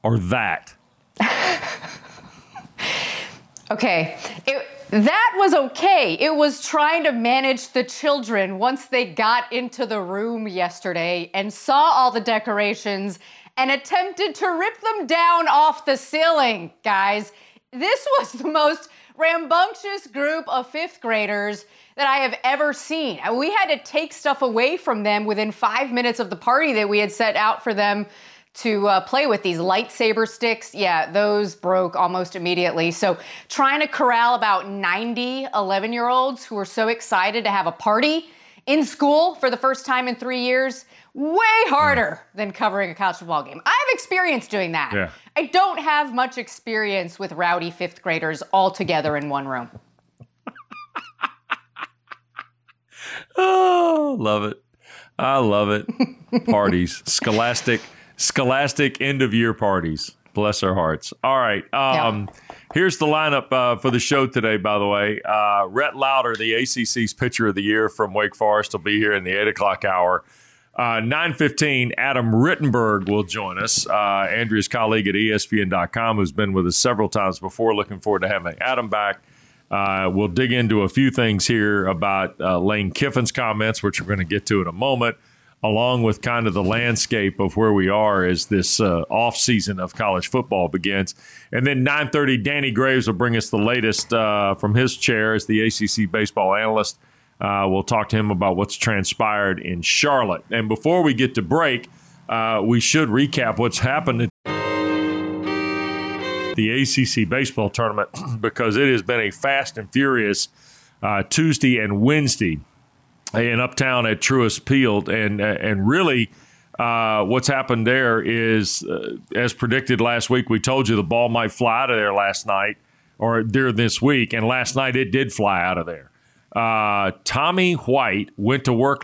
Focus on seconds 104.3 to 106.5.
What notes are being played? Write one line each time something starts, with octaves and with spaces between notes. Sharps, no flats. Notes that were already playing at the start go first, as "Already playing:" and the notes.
G#1 F#2 D#4 C5
D#4 G4
F#4 C5